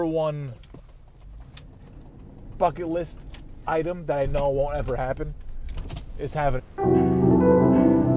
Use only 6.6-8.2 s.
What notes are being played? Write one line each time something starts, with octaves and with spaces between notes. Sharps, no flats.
G4
E2 C3 F#3 F#4
E2 C3 F#3 G4
A4
B4
C5
C2 C3 E3 G4
D4
E4
C3 E3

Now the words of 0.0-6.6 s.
one bucket list item that I know won't ever happen? Is having